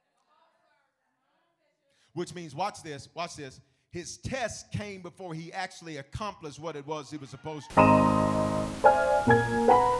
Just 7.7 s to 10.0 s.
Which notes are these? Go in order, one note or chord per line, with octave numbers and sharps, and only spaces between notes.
G#1 D#5 A#5 C6 D#7 E7
C5 D5 E5 G#5 F6
A#2 A#4 G#5 G#6
B4 F#5 A#5 B5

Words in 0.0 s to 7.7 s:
Which means, watch this, watch this. His test came before he actually accomplished what it was he was supposed